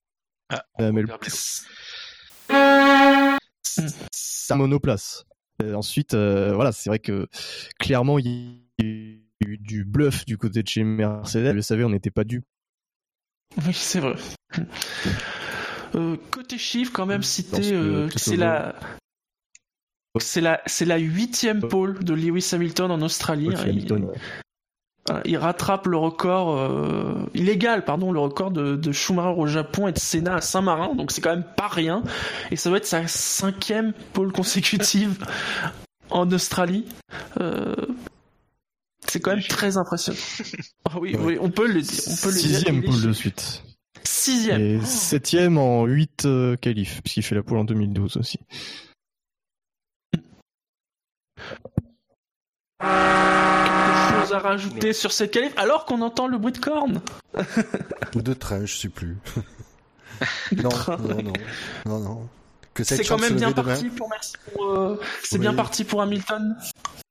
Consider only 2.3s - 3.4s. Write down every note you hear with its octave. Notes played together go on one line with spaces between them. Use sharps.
C#4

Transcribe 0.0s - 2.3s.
Ah, à Melbourne.